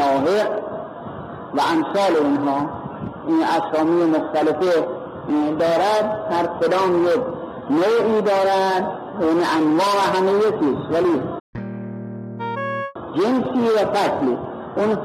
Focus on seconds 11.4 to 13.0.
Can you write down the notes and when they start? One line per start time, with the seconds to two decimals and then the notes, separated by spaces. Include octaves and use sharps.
11.55 A#2 G3
12.40 A#4
12.56 C#5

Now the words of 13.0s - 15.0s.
جنسی و فصلی. اون